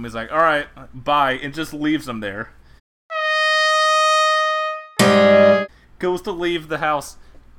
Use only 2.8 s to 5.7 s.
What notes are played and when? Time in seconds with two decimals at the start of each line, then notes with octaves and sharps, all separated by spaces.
3.13 D#5
4.99 G#2 G3 G#4 D#5